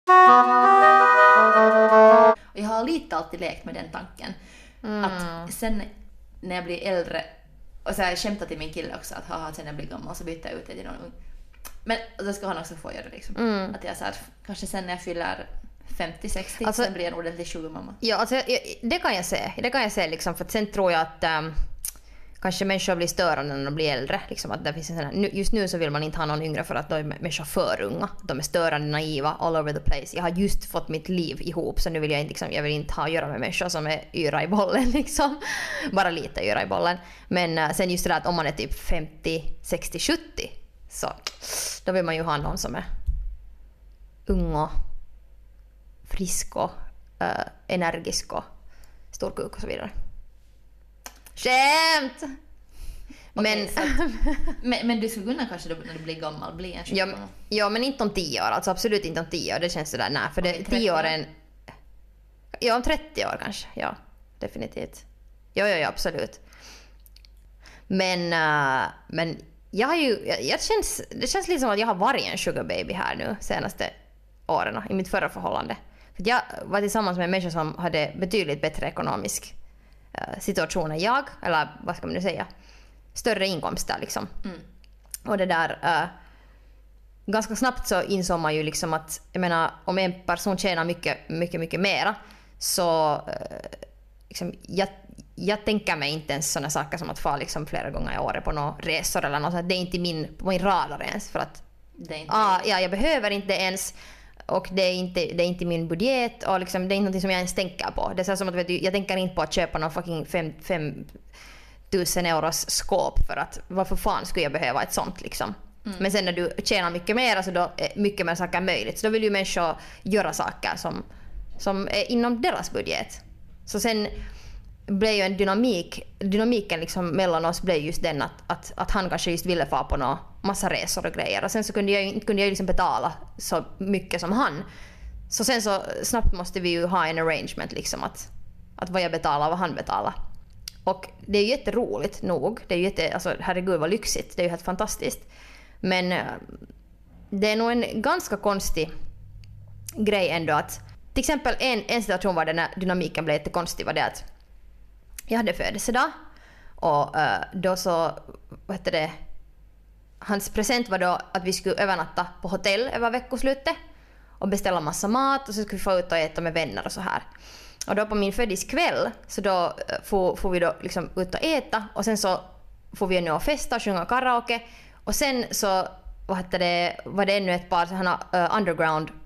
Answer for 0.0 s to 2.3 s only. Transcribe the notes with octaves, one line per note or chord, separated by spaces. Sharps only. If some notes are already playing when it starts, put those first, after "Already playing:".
F#4
B3
B3
G4
D#5
B4
D#5
A3
A3
A3
A3
A#3